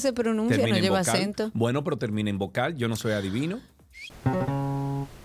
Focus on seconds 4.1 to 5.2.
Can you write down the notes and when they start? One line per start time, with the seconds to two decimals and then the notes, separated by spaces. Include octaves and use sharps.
4.26 C3
4.33 F#3
4.40 C3
4.48 C#3